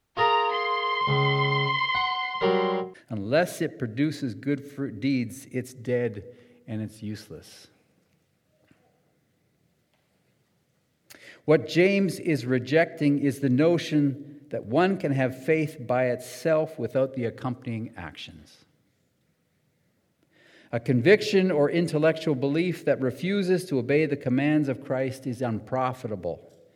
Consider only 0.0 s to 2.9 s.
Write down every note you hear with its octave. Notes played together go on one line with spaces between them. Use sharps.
F4 G#4 A#4 A#5
C6
C#2
F#5
F#3 G3 A#4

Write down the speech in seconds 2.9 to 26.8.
Unless it produces good fruit deeds, it's dead and it's useless. What James is rejecting is the notion that one can have faith by itself without the accompanying actions. A conviction or intellectual belief that refuses to obey the commands of Christ is unprofitable.